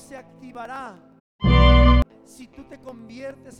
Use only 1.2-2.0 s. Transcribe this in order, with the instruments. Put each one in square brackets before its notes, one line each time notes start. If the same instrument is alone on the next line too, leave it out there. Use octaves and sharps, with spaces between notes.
[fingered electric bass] B1 E3 G3 [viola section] B3 D5 C6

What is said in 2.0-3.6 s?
si tú te conviertes